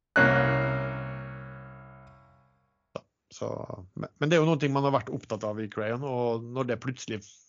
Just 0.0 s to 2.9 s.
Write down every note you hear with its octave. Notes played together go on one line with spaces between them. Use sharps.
C2 A#3 C#4 F#6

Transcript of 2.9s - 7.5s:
da. Så, men det er jo noe man har vært opptatt av i Crayon. Og når det plutselig